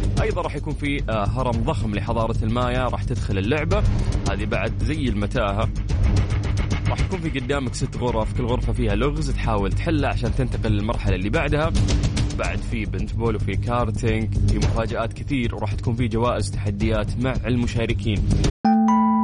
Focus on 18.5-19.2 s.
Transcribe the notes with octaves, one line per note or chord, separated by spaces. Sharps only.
A3 G5
B5